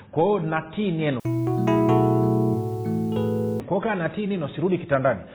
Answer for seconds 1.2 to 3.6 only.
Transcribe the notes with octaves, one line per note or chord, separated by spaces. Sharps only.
B2 E4
F#4
F#3 A3
E4 G#4
B2 F#4 A4
F#3 A3
A2
E3 A3 E4
A4
A2 G#4 B4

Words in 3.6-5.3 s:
Kwao kaa natii neno sirudi kitandani.